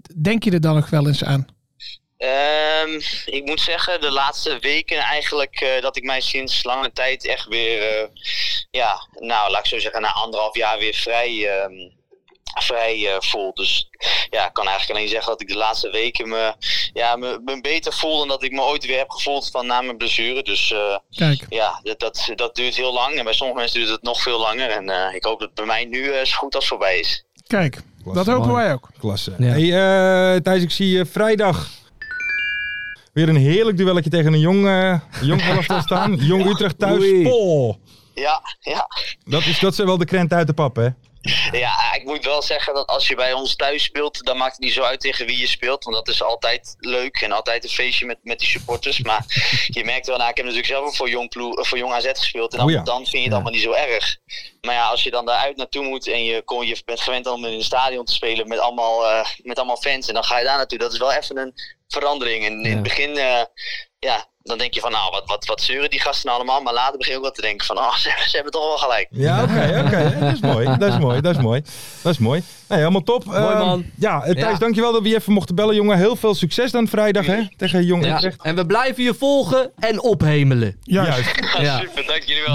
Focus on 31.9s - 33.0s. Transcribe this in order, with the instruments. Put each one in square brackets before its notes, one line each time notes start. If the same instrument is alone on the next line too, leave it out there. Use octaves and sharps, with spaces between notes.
[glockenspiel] A6
F#6
D7
G#6
F7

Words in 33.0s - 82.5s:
weer een heerlijk duelletje tegen een jong, eh jong staan. Jong Utrecht thuis. Oei. Ja, ja. Dat is, dat is wel de krent uit de pap, hè? Ja, ik moet wel zeggen dat als je bij ons thuis speelt, dan maakt het niet zo uit tegen wie je speelt. Want dat is altijd leuk en altijd een feestje met, met die supporters. Maar je merkt wel, nou, ik heb natuurlijk zelf ook voor Jong, Ploe, voor jong AZ gespeeld. En dan, Oh ja. dan vind je het allemaal niet zo erg. Maar ja, als je dan daaruit naartoe moet en je, kon, je bent gewend om in een stadion te spelen met allemaal, eh, met allemaal fans. En dan ga je daar naartoe. Dat is wel even een verandering. En in het begin, eh, ja, dan denk je van, nou, wat, wat, wat zeuren die gasten nou allemaal? Maar later begin je ook wel te denken van, oh, ze, ze hebben toch wel gelijk. Ja, oké, oké. Dat is mooi. Dat is mooi. Dat is mooi. Dat is mooi. Nee, helemaal top. Mooi, Ehm, man. Ja, eh, Thijs, Ja. dankjewel dat we je even mochten bellen, jongen. Heel veel succes dan vrijdag, hè? Tegen Jong Ja. Utrecht. En we blijven je volgen en ophemelen. Juist. Ja. Super, dank jullie wel.